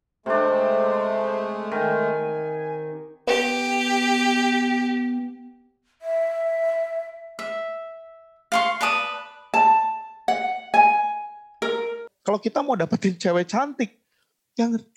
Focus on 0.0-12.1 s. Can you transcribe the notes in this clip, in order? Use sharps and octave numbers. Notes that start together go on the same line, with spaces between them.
C3 G#3 A3 D4 C5
D#3 G#5
B3 G4
E5
E5
F5 C6 C#6
B4 D5 A5 D#6
A5
F#5
G#5
A#4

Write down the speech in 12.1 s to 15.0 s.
kalau kita mau dapetin cewek cantik yang